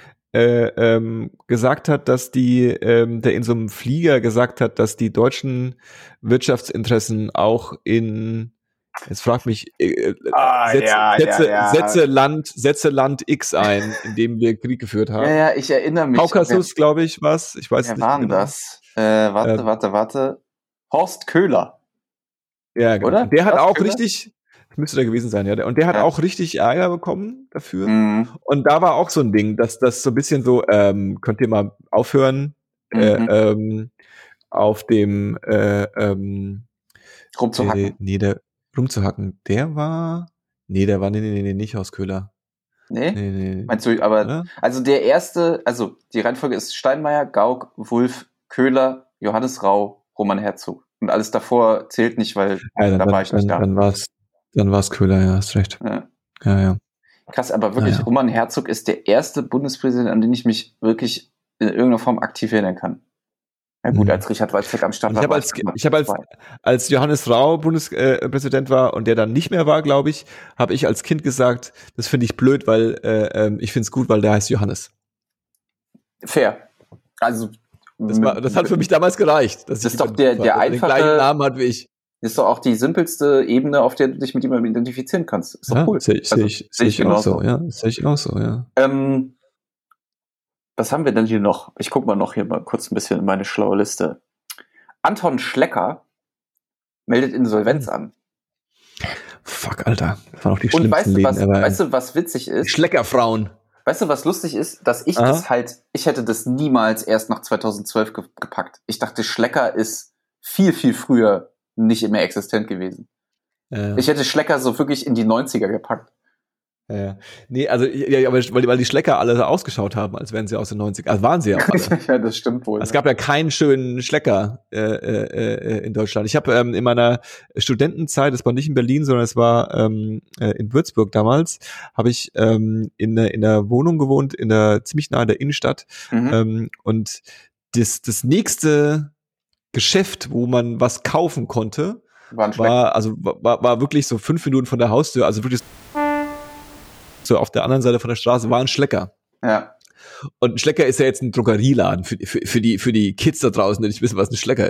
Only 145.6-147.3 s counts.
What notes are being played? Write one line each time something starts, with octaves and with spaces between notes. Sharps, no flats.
D4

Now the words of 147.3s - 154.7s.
so auf der anderen Seite von der Straße, war ein Schlecker. Ja. Und ein Schlecker ist ja jetzt ein Drogerieladen für, für, für, die, für die Kids da draußen, die nicht wissen, was ein Schlecker